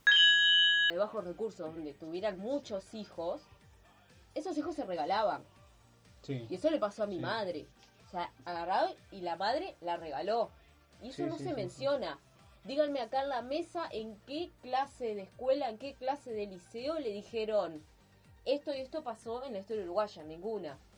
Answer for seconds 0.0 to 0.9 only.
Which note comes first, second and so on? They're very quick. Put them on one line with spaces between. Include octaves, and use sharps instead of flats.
G#6 G7 F#7